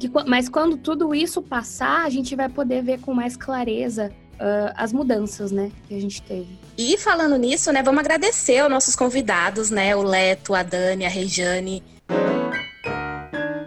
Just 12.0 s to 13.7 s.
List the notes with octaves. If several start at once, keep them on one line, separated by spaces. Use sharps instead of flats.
E3 F#3 G#3 C4 D4 D#4
E3 A3 B3 C#4
G6 B6 C#7 F#7
D2 A#4 D#7
D#3 D4 G#6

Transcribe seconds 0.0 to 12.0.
que, mas quando tudo isso passar, a gente vai poder ver com mais clareza uh, as mudanças, né, que a gente teve. E falando nisso, né, vamos agradecer aos nossos convidados, né, o Leto, a Dani, a Regiane,